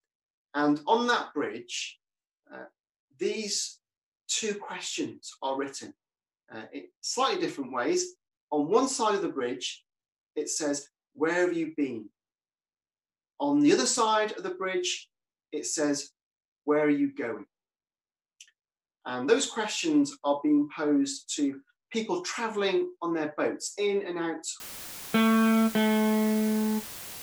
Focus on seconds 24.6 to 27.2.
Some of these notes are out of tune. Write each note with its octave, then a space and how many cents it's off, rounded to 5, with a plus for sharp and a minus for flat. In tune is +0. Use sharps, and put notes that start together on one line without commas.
A3 +25
A3 -30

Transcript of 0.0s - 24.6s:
And on that bridge, uh, these two questions are written uh, in slightly different ways. On one side of the bridge, it says, Where have you been? On the other side of the bridge, it says, Where are you going? And those questions are being posed to people travelling on their boats in and out